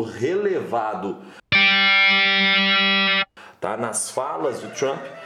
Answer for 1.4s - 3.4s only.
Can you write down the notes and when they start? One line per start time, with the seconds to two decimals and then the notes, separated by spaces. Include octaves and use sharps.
1.53 D5 G5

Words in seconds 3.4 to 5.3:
tá, nas falas do Trump